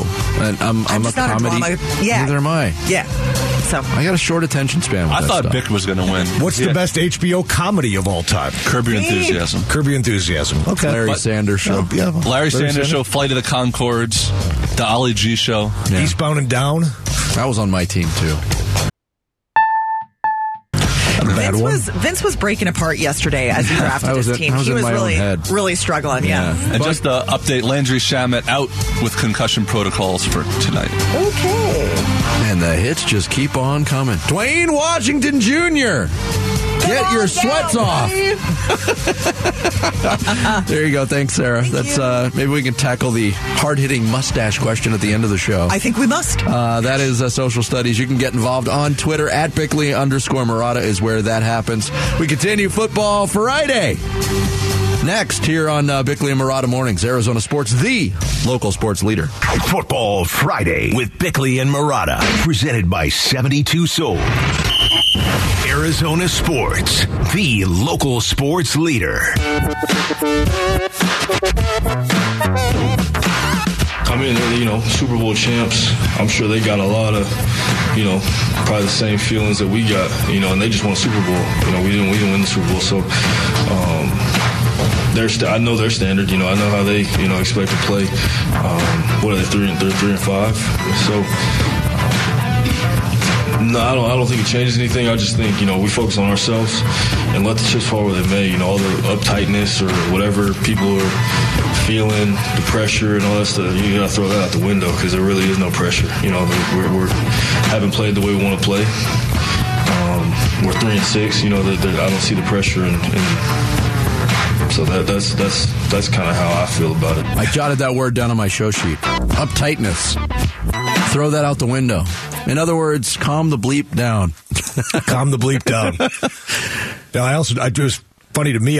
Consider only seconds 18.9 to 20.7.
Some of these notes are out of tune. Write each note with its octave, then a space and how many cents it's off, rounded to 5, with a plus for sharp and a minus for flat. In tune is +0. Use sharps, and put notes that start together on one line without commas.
A5 +10
A5 -15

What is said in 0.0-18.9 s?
And I'm I'm, I'm a just not a comedy. yeah. Neither am I. yeah. So I got a short attention span. With I that thought stuff. Bick was going to win. What's Yeah. the best HBO comedy of all time? Curb Your Enthusiasm. Curb Your Enthusiasm. Okay. Larry But- Sanders show. Yeah, yeah. Larry Sanders Show, Flight of the Conchords, the Ali G Show. Yeah. Eastbound and Down. That was on my team too.